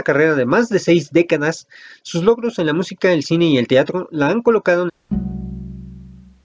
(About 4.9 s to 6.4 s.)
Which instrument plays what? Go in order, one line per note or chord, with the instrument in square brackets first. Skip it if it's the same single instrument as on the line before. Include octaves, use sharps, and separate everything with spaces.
[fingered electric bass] C2 F#3 G#3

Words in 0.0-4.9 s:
carrera de más de seis décadas, sus logros en la música, el cine y el teatro la han colocado en